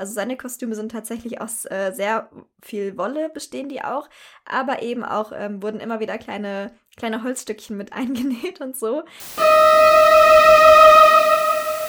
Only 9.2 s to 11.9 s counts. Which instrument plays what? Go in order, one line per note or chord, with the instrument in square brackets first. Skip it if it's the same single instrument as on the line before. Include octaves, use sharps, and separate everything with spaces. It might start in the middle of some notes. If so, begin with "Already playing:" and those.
[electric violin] D#5 E5